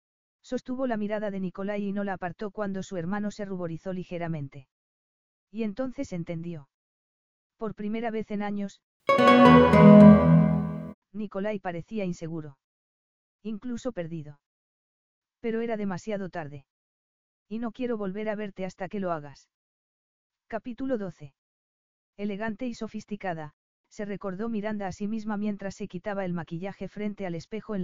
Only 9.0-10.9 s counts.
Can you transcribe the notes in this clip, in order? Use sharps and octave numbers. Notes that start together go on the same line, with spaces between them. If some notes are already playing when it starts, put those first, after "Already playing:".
C#5
B3
C#5
E2 B4
G#3
E2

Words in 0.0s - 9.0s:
Sostuvo la mirada de Nicolai y no la apartó cuando su hermano se ruborizó ligeramente. Y entonces entendió. Por primera vez en años,